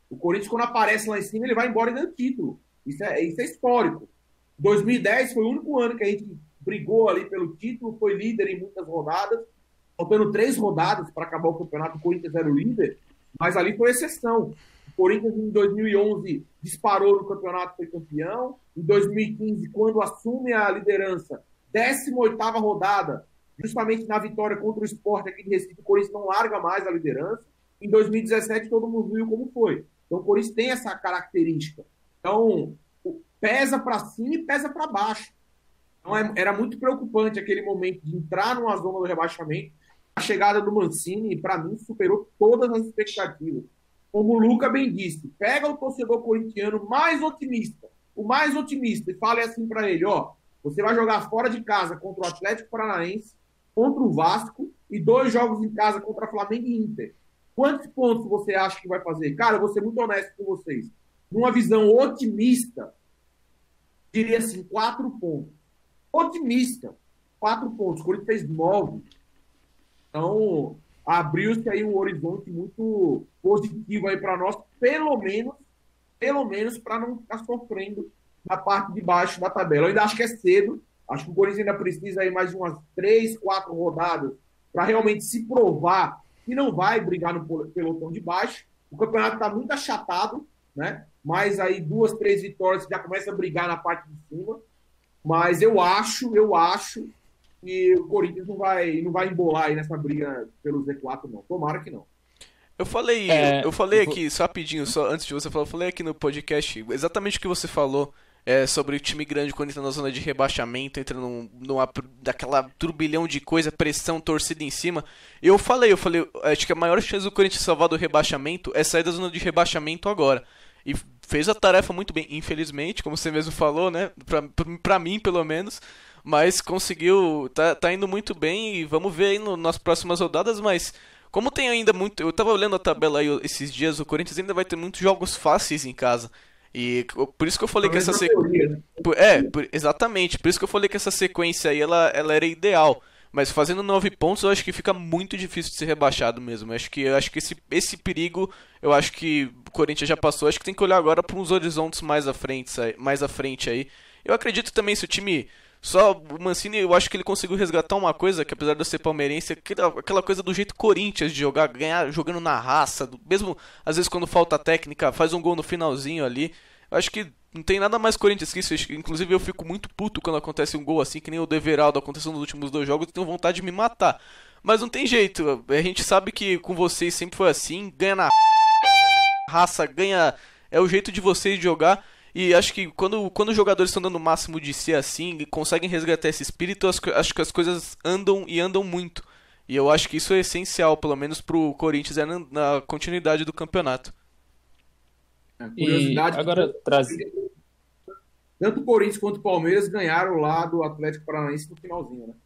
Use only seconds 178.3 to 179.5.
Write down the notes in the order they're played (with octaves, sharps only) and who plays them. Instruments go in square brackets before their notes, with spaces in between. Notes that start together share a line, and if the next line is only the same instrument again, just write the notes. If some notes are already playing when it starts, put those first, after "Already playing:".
Already playing: [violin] A5
G5